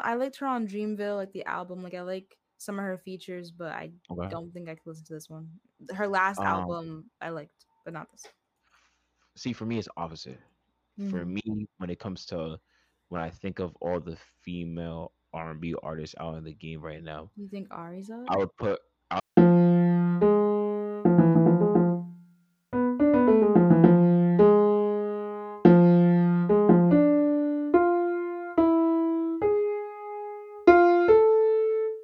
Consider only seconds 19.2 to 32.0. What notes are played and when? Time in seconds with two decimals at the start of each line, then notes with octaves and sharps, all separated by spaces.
19.37 F3
20.21 G#3
21.05 F3
21.18 E3
21.35 E3
21.46 F3
21.60 G#3
21.75 F3
22.73 B3
23.00 D4
23.14 B3
23.27 A3
23.42 G#3
23.55 F3
23.70 E3
23.84 F3
24.39 G#3
25.65 F3
26.49 G#3
26.69 F3
26.91 D4
27.74 F4
28.58 E4
29.42 G#4
30.67 F4
31.08 A4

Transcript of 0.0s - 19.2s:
I liked her on Dreamville like the album like I like some of her features but I okay. don't think I could listen to this one. Her last Um, album I liked but not this. See, for me, it's opposite. For Mhm. me, when it comes to when I think of all the female R and B artists out in the game right now, You think Ari's up? I would put I